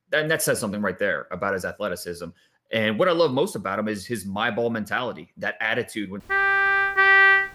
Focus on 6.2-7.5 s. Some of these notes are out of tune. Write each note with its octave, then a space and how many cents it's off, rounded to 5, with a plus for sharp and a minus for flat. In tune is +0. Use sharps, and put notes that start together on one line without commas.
G4 +5
G4 -10